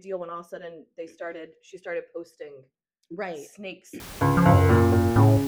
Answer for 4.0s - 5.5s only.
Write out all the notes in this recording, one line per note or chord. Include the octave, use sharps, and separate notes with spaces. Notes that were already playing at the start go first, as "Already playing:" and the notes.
C#2
F3
C#2
F#2
A#2
A#2
A2 C#3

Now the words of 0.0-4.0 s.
deal when all of a sudden they started she started posting Right. snakes